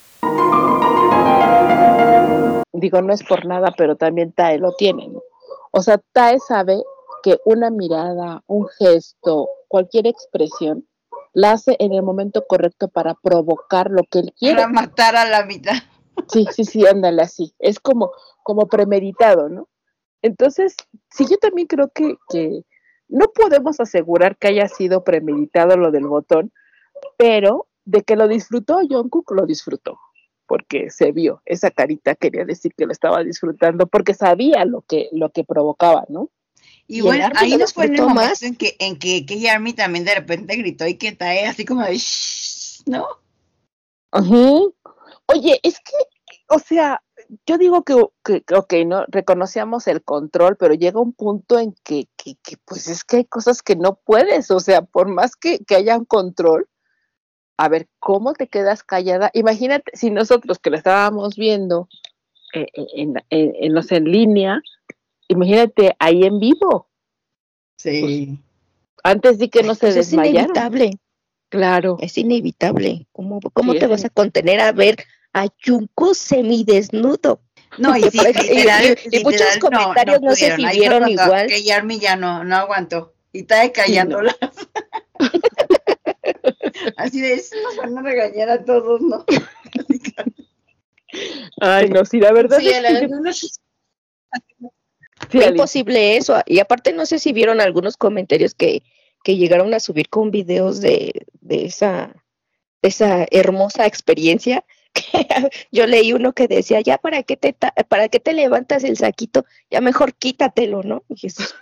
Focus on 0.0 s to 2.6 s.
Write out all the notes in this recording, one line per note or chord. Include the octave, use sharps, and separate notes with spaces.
D#3 A#5
F4 C6
F2 D6
A#3 C6
D#3 A#5
F4 C6
F2 G#5
A#3 G5
D#3 F5
F4
F2 F5
A#3
D#3 F5
F4
F2
A#3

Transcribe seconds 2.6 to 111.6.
digo, no es por nada, pero también Tae lo tiene. ¿no? O sea, Tae sabe que una mirada, un gesto, cualquier expresión, la hace en el momento correcto para provocar lo que él quiere. Para matar a la mitad. Sí, sí, sí, ándale así. Es como, como premeditado, ¿no? Entonces, sí, yo también creo que, que no podemos asegurar que haya sido premeditado lo del botón, pero de que lo disfrutó, Jungkook lo disfrutó, porque se vio, esa carita quería decir que lo estaba disfrutando, porque sabía lo que, lo que provocaba, ¿no? Y, Y bueno, ahí lo no fue en el momento más. en que, en que Key Army también de repente gritó y que Tae así como de "Shh", ¿no? Ajá. Oye, es que, o sea, yo digo que, que, que, ok, no reconocíamos el control, pero llega un punto en que, que, que, pues es que hay cosas que no puedes, o sea, por más que, que haya un control, a ver, ¿cómo te quedas callada? Imagínate si nosotros que lo estábamos viendo eh, eh, en, en, en los en línea, imagínate ahí en vivo. Sí. Antes di que no se Pues es desmayaron. inevitable. Claro. Es inevitable. ¿Cómo, cómo Sí, te es vas a contener a ver a Junko semidesnudo? No, y, Que sí, literal, y- y- y muchos literal, comentarios no, sé pudieron. si Ahí fue vieron cuando igual. Key Army ya no, no aguantó. Y Tae callándola. Así de, "Sí, nos van a regañar a todos, ¿no? Ay, no, sí, la verdad Sí, es la- que sí, Ali. imposible eso. Y aparte no sé si vieron algunos comentarios que, que llegaron a subir con videos de, de esa, de esa hermosa experiencia. Que yo leí uno que decía, ya para qué te ta- para qué te levantas el saquito, ya mejor quítatelo, ¿no? Y eso,